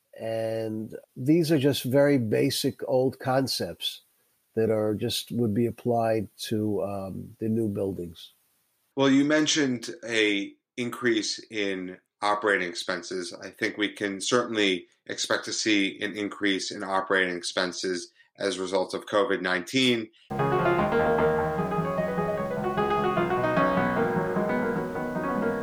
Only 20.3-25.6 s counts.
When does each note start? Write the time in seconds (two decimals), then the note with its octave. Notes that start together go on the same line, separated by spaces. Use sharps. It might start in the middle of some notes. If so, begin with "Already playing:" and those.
Already playing: C#2 F3 A#3
20.39 C#3 G#4
20.52 F#4
20.59 F3
20.65 F4
20.78 D#2 G#3
20.92 A#3
20.99 D#2
21.05 A#3
21.18 D#2 A#3
21.38 D#2
21.58 F#2 G#4
21.71 G#4
21.78 F#2
21.85 C#5
21.98 F#2 D#5
22.08 B4
22.18 F#2 G#4
22.28 D#5
22.37 C#2 C#5
22.51 B4
22.57 C#2
22.64 F#4
22.77 C#2 G#4
22.90 G#4
22.97 C#2
23.04 F#4
23.17 B1 F4
23.30 F#4
23.37 B2
23.43 D#4
23.56 B1 C#4
23.76 B1 B3
23.96 G#1 A#3
24.16 F#3
24.36 F#3 G#3
24.49 B3
24.56 G#1
24.62 A#3
24.75 F#3 B3
24.95 D#3 B3
25.15 F#3 D#4
25.23 C#4
25.29 B3
25.35 G#2
25.42 A#3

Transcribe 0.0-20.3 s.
And these are just very basic old concepts that are just would be applied to um, the new buildings. Well, you mentioned a increase in operating expenses. I think we can certainly expect to see an increase in operating expenses as a result of COVID 19,